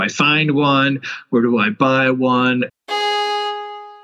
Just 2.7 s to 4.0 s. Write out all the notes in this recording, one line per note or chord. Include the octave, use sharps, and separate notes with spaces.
G#4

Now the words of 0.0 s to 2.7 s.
I find one? Where do I buy one?